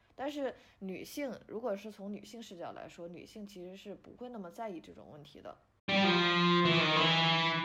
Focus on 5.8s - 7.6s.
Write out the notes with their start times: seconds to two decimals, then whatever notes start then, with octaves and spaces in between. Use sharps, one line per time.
5.89 G3
6.04 F3
6.65 E3
6.80 D#3
6.96 E3